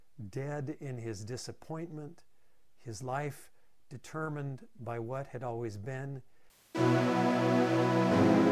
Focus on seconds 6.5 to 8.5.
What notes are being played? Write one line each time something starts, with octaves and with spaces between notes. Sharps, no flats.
B2 F#3 B3 E4
G#2 F3 G#3 C4 E4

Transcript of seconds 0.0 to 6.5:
dead in his disappointment, his life determined by what had always been,